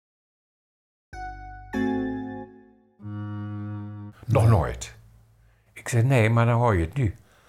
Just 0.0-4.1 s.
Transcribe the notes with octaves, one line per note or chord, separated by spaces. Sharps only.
G1 F#5
G#1 A3 C4 F#4 G#5 A6
G#2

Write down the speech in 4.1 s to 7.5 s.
Nog nooit. Ik zei: Nee, maar dan hoor je het nu.